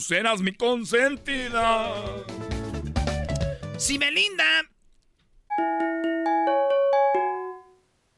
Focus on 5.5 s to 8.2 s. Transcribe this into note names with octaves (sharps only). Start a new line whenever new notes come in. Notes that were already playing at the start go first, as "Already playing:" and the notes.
Already playing: G#5
E4
E4
E4
G#5
C#5
C#5
G#5
F#4